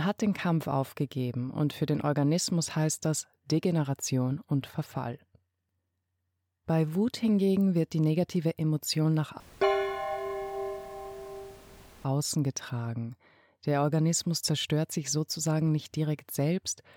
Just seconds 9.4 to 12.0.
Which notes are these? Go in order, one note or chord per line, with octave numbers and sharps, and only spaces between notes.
G4 D#5 E5 G5 C6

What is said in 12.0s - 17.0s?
außen getragen. Der Organismus zerstört sich sozusagen nicht direkt selbst,